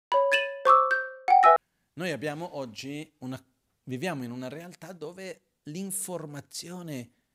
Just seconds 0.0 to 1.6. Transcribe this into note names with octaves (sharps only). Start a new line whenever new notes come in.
C#5 B5
G#6 A6 D#7 E7 F#7
C5 C#6 D6 E6
G6
F#5 G5
B4 E5 G#5 E6 A#6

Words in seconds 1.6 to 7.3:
Noi abbiamo oggi una, viviamo in una realtà dove l'informazione